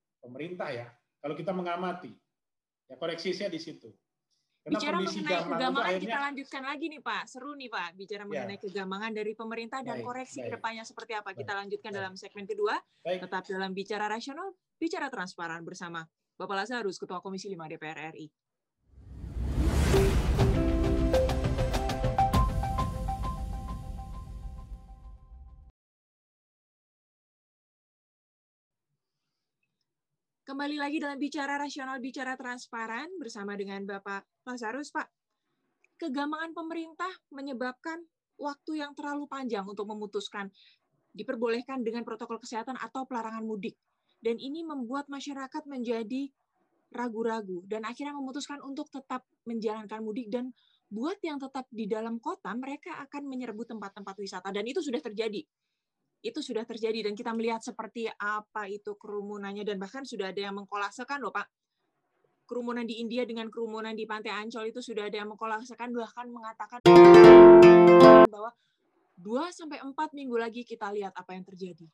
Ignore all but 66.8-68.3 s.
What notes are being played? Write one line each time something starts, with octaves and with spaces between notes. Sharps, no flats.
F3 A#4
F4
G4
A4
A3 C4 A#4
F3 A4
C5
A3 C4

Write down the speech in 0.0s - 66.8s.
pemerintah ya. Kalau kita mengamati, ya koreksi saya di situ. Karena bicara mengenai kegamangan akhirnya, kita lanjutkan lagi nih Pak. Seru nih Pak bicara ya. mengenai kegamangan dari pemerintah dan baik, koreksi baik. ke depannya seperti apa. Kita lanjutkan baik. dalam segmen kedua. Baik. Tetap dalam bicara rasional, bicara transparan bersama Bapak Lazarus, Ketua Komisi 5 DPR RI. Kembali lagi dalam bicara rasional, bicara transparan bersama dengan Bapak Lazarus, Pak. Kegamangan pemerintah menyebabkan waktu yang terlalu panjang untuk memutuskan diperbolehkan dengan protokol kesehatan atau pelarangan mudik. Dan ini membuat masyarakat menjadi ragu-ragu dan akhirnya memutuskan untuk tetap menjalankan mudik dan buat yang tetap di dalam kota mereka akan menyerbu tempat-tempat wisata dan itu sudah terjadi itu sudah terjadi dan kita melihat seperti apa itu kerumunannya dan bahkan sudah ada yang mengkolasekan loh Pak. Kerumunan di India dengan kerumunan di Pantai Ancol itu sudah ada yang mengkolasekan bahkan mengatakan